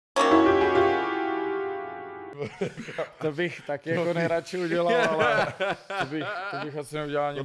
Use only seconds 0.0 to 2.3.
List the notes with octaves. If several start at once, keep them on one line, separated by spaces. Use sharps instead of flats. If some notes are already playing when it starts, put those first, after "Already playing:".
D#3 F#3 A#3 C#4
E4 F#4
F4 G4
F#4 G#4
F4 G4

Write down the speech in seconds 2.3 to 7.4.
To bych taky jako nejradši udělal, ale to bych, to bych asi neudělal ani no.